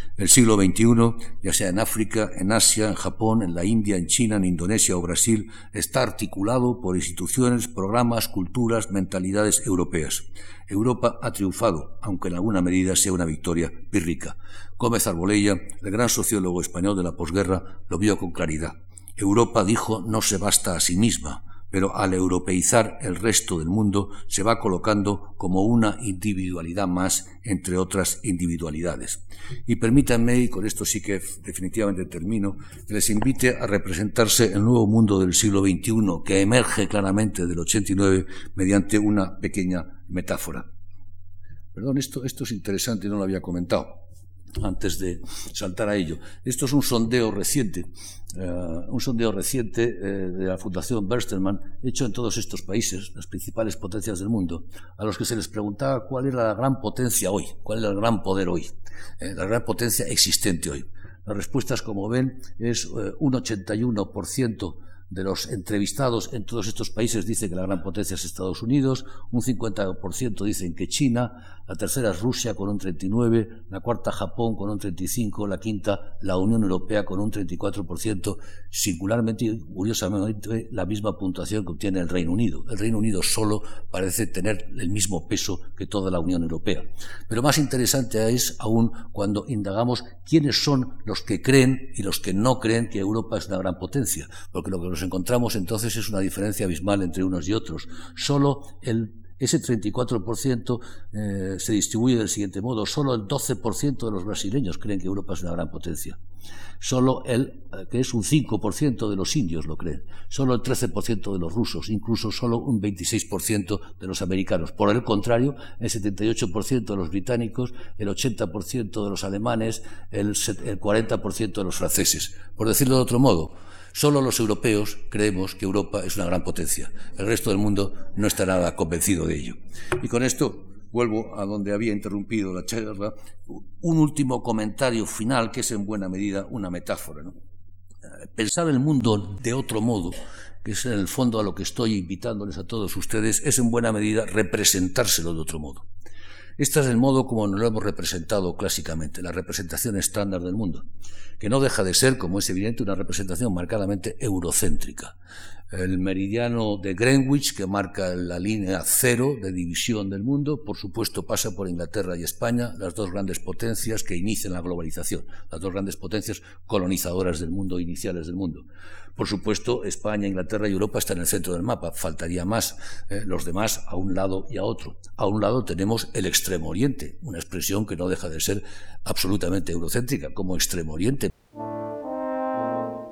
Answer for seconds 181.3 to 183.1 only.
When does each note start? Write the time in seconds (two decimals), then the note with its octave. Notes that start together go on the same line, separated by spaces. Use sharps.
181.55 A2 A3 D4
182.04 C4 D#4
182.54 A#2 A3